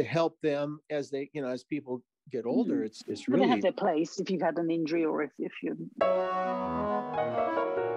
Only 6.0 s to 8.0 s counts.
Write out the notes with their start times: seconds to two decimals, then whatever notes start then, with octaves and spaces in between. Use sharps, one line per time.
6.01 F#3 C#5 E5
6.16 F#4
6.30 F#3
6.45 B3
6.59 E2
6.74 G#3
6.88 B3
7.03 D#3
7.14 G#5
7.18 A#2 D#5 F#5
7.32 A#3
7.37 C#5 E5
7.47 E4
7.56 F#3 A#4 C#5
7.76 A#2 F#4 A#4